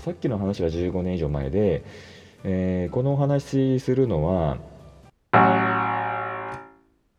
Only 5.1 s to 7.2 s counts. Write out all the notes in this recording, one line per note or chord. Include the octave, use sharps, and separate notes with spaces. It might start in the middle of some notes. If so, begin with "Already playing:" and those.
A1 F#3 F#4